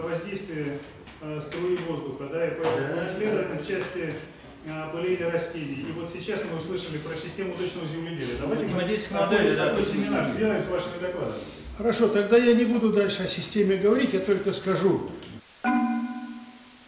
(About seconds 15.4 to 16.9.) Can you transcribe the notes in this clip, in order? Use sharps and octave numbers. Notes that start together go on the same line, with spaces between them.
A#3 B3 D4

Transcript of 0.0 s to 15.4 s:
воздействия э, струи воздуха, да, и по, по исследованиям в части э, пыления растений. И вот сейчас мы услышали про систему точного земледелия. Давайте мы модели, да, такой семинар сделаем с вашими докладами. Хорошо, тогда я не буду дальше о системе говорить, я только скажу,